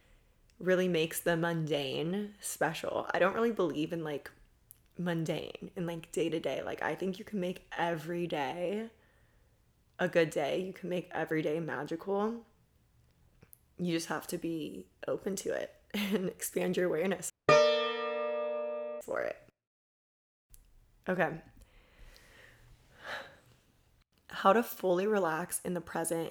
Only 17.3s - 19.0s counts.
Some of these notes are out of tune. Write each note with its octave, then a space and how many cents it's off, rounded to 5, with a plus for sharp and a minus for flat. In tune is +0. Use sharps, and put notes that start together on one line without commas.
A#3 +40 A#4 -45 D5 +35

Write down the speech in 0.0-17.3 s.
really makes the mundane special. I don't really believe in like mundane and like day to day. Like I think you can make every day a good day. You can make every day magical. You just have to be open to it and expand your awareness